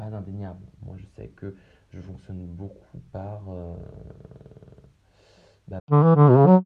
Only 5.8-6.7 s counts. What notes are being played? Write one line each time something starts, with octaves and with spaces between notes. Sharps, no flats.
D3
E3
D3
B2
C#3
F#3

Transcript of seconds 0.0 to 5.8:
indéniable. Moi, je sais que je fonctionne beaucoup par euh, bah,